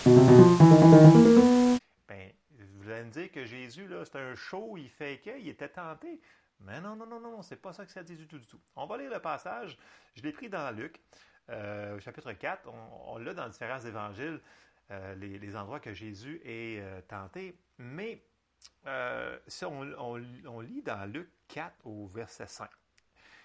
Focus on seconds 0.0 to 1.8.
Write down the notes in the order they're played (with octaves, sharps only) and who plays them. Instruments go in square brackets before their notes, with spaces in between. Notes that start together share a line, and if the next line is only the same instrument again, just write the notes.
[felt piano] B2
C3
B2
F3
E3
D#3
E3
D#3
E3
A#3
A#3
B3